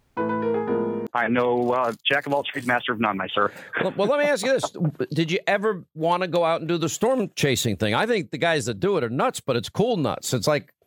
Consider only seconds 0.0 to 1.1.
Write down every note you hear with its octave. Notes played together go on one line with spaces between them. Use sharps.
A2 E3 A3 B4
B4
A#4
G#4
A2 F3 G#3 B3 A#4